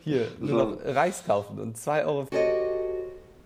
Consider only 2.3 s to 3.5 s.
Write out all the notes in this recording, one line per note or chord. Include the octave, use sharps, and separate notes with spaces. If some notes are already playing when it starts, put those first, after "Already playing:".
F#4 G4 A4 C5 C#5 D#5